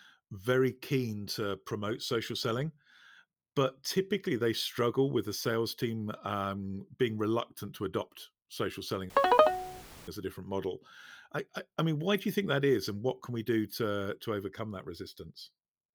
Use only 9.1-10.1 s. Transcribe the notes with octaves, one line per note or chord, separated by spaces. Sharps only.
C#5
F#4
B4
D#5
F#4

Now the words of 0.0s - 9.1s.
very keen to promote social selling, but typically they struggle with the sales team um, being reluctant to adopt social selling